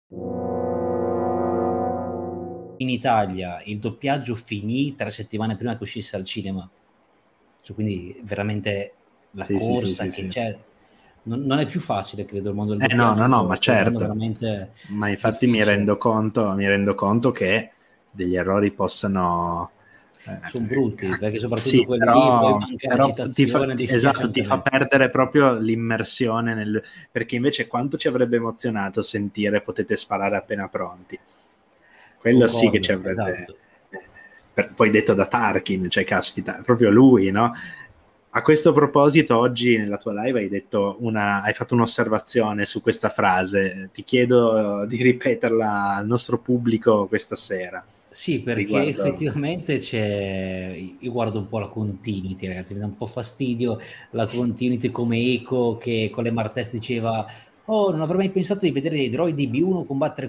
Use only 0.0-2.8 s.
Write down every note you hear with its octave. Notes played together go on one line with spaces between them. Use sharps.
F#2 A#2 F3 B3